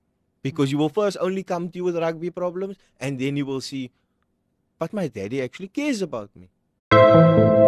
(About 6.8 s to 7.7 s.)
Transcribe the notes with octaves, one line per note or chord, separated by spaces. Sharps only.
A2 C5 E5
E3
A2